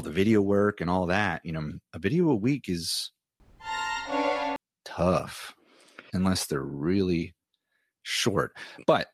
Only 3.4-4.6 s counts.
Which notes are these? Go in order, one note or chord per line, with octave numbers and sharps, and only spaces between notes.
A5 A#5 C6 F6 A#6
C#4 D4 B4 C#5 F5 F#5